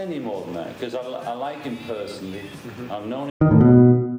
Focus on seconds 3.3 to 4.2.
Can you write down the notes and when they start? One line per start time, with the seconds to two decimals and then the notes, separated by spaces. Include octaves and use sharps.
3.41 D#3
3.51 A2
3.61 B2